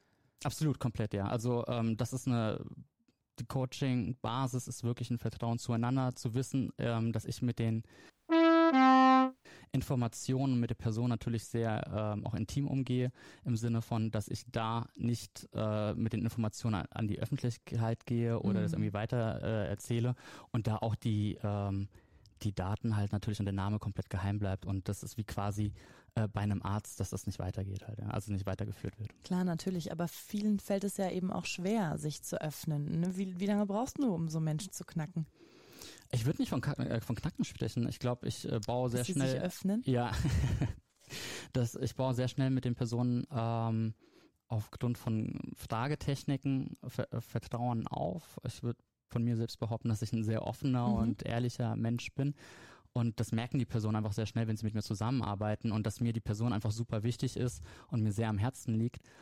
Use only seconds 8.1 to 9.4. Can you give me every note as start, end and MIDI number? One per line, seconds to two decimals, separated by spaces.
8.31 8.70 64
8.72 9.24 60